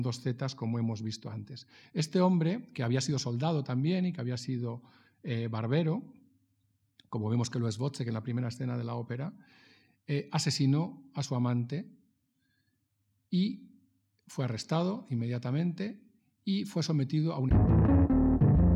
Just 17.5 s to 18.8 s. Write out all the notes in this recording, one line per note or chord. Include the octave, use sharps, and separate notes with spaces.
A1 F2 G#2
D#2 A2 E3
E2 G2 C#4
D#1 C4
G2 A#2 D3
B1 F2 F3